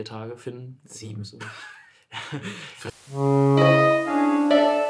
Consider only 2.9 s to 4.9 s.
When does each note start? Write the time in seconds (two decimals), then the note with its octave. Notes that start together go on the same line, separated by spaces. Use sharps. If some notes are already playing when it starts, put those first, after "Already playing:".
3.10 C#3
3.57 E4 C5 D#5
4.07 C#4 D4 G#4 F5
4.51 A4 D5 E5